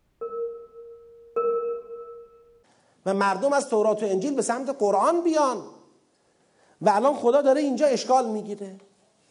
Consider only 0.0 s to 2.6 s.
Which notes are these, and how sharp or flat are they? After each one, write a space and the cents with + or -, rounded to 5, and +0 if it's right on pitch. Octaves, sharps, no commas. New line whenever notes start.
A#4 +0
A#4 +10